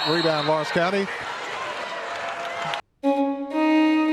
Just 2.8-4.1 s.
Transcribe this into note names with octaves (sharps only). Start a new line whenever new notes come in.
C#4
D#4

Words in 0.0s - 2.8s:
Rebound Lawrence County.